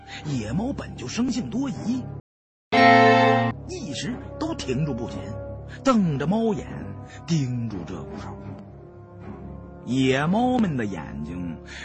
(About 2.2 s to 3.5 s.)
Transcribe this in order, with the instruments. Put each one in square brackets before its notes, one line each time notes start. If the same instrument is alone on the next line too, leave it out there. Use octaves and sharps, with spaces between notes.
[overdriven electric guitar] A#2 [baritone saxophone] C4 [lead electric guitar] A4 [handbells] F5 A#6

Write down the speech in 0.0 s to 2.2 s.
野猫本就生性多疑，